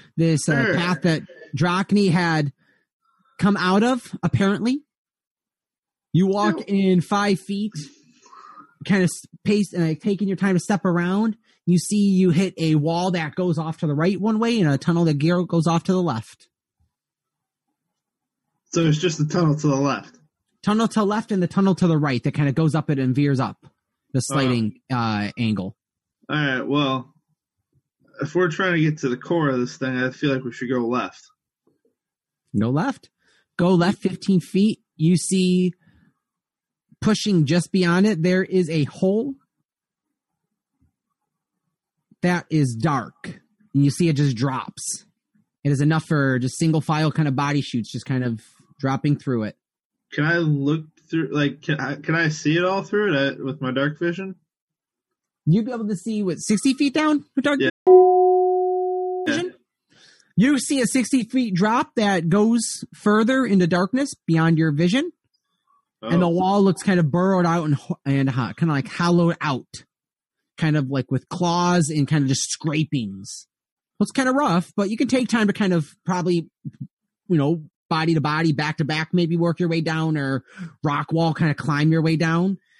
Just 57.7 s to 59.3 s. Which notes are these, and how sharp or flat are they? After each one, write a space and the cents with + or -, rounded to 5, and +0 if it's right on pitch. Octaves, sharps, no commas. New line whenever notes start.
F#4 +0 F#5 -35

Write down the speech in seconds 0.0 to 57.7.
this uh, path that Drachni had come out of, apparently. You walk in five feet, kind of pace, uh, taking your time to step around. You see you hit a wall that goes off to the right one way and a tunnel that go- goes off to the left. So it's just the tunnel to the left. Tunnel to the left and the tunnel to the right that kind of goes up it and veers up the sliding uh, angle. All right. Well, if we're trying to get to the core of this thing, I feel like we should go left. Go left. Go left 15 feet. You see pushing just beyond it, there is a hole that is dark. And you see it just drops. It is enough for just single file kind of body shoots just kind of dropping through it. Can I look through? Like, can I, can I see it all through it uh, with my dark vision? You'd be able to see what 60 feet down with dark Yeah.